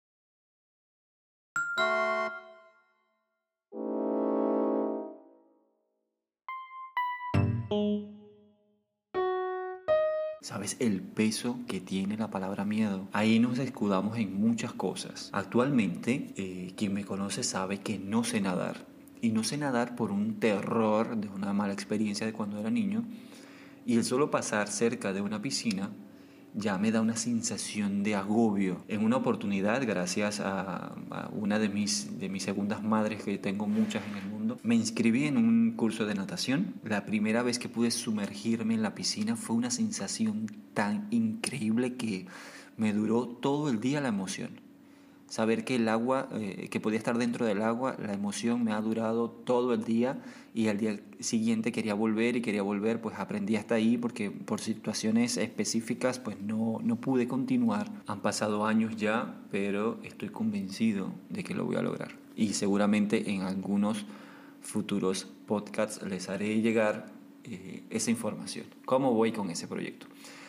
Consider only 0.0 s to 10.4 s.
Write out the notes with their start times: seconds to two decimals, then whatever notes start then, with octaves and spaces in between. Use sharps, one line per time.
1.56 F6
1.78 A3 F#4 C6 F6
3.74 A3 C#4 D#4 E4 G4 B4
6.48 C6
6.97 B5
7.34 G2 A#2 D3 E7
7.71 G#3
9.14 F#4
9.88 D#5